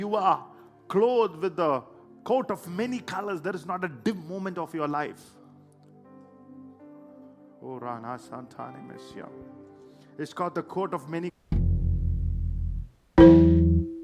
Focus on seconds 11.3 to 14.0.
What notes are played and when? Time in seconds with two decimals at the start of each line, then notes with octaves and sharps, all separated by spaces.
11.52 F1 E2
13.18 E2 F#3 E4 C5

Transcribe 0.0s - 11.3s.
you are clothed with the coat of many colors, there is not a dim moment of your life. Oh. It's called the coat of many